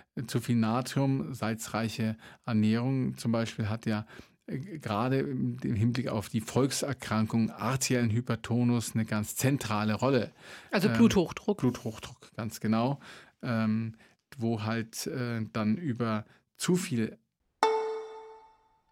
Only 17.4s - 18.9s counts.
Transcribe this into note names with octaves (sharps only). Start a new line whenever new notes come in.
A4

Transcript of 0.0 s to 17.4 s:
äh, zu viel Natrium, salzreiche Ernährung zum Beispiel, hat ja gerade im Hinblick auf die Volkserkrankung arteriellen Hypertonus eine ganz zentrale Rolle. Also ähm, Bluthochdruck. Bluthochdruck, ganz genau. Ähm, wo halt äh, dann über zu viel